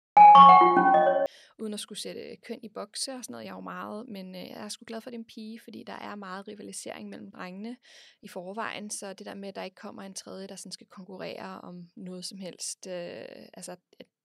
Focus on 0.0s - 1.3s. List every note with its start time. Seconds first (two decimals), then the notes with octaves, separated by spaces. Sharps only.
0.17 G#5
0.35 C#6
0.49 F#5
0.61 F4
0.77 C#4
0.94 D#5
1.06 C#5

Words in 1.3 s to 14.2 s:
uden at skulle sætte køn i bokse og sådan noget, jeg er jo meget, men øh, jeg er sgu glad for, at det er en pige, fordi der er meget rivalisering mellem drengene i forvejen, så det der med, at der ikke kommer en tredje, der sådan skal konkurrere om noget som helst, øh, altså, jeg,